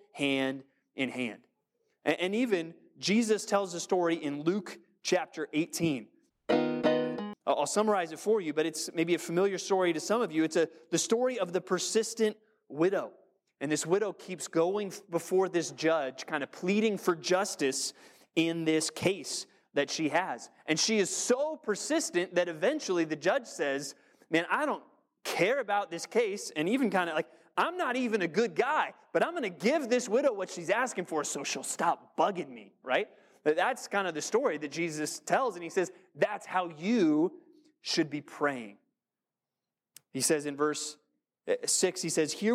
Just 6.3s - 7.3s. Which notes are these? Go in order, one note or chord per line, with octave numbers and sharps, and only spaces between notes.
D#3 B3 F4 B4 D#5
D#3 B3 F4 B4 D#5
G#3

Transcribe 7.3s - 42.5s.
I'll summarize it for you, but it's maybe a familiar story to some of you. It's a, the story of the persistent widow. And this widow keeps going before this judge, kind of pleading for justice in this case that she has. And she is so persistent that eventually the judge says, Man, I don't care about this case. And even kind of like, I'm not even a good guy, but I'm going to give this widow what she's asking for so she'll stop bugging me, right? That's kind of the story that Jesus tells, and he says, that's how you should be praying. He says in verse 6, he says, Hear